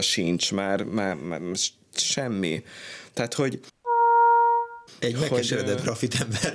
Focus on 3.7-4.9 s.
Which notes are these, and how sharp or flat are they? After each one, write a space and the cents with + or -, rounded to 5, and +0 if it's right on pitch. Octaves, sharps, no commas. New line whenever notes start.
A#4 +10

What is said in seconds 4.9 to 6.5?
Egy megkeseredett grafit ember.